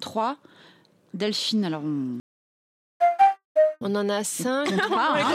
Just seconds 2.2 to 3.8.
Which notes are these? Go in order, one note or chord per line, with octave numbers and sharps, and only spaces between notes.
F5
G5
D#5